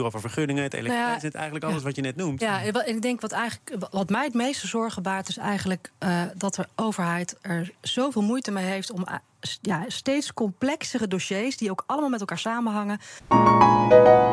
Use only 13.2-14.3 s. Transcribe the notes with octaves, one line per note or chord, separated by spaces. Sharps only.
A#2 G#3 A#5 C#6
A#5 C#6
G#5 B5
B4 D#5
D#5 F#5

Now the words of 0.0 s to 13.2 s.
over vergunningen, het elektriciteit, eigenlijk alles wat je net noemt. Ja, en ik denk wat eigenlijk wat mij het meeste zorgen baart, is eigenlijk eh, dat de overheid er zoveel moeite mee heeft om eh, ja, steeds complexere dossiers, die ook allemaal met elkaar samenhangen,